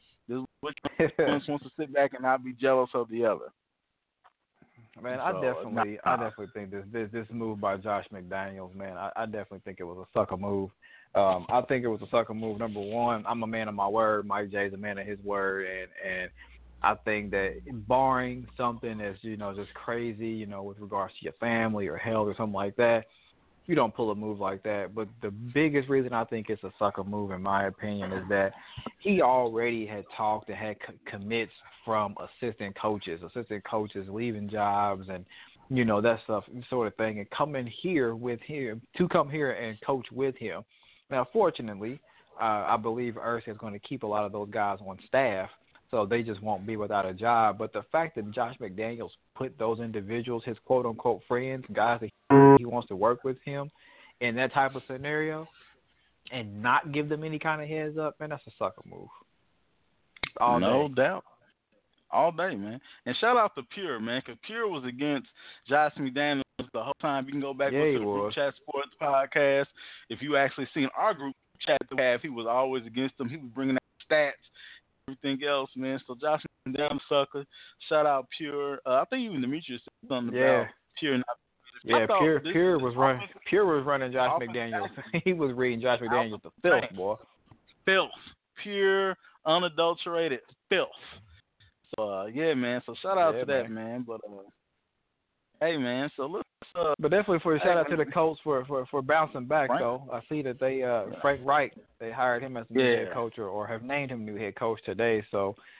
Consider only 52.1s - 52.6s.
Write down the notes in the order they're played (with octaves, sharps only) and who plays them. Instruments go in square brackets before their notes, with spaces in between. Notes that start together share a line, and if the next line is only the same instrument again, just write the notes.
[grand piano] C#3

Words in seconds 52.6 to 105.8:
he wants to work with him, in that type of scenario, and not give them any kind of heads up, man, that's a sucker move. All no day. doubt all day, man. And shout out to Pure, man, because Pure was against Josh McDaniels the whole time. You can go back yeah, to the was. Group Chat Sports podcast. If you actually seen our group chat that we have, he was always against them. He was bringing out stats, everything else, man. So Josh McDaniels, sucker. Shout out Pure. Uh, I think even Demetrius said something yeah. about Pure not yeah, Pure Pure was running Pure was running Josh McDaniels. he was reading Josh McDaniels the filth, boy. Filth. Pure, unadulterated filth. So uh, yeah, man. So shout out yeah, to that, man. But uh, hey, man. So let's. Uh, but definitely for hey, shout out to the Colts for for for bouncing back Frank? though. I see that they uh Frank Reich they hired him as the new Yeah. head coach or, or have named him new head coach today. So